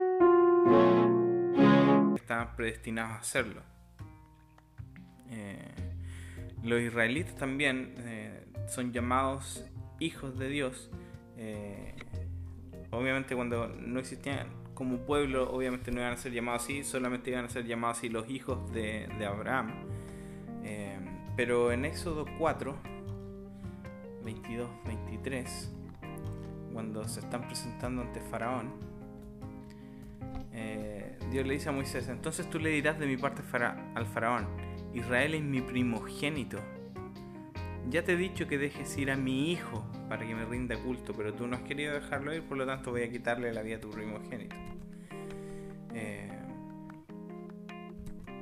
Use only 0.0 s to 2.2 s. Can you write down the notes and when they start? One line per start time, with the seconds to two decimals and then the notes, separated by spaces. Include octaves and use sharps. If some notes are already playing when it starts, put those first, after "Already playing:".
Already playing: F#4
0.20 F4
0.65 B2 F#3 A3 C#4 F4
1.55 C#3 E3 G#3 C#4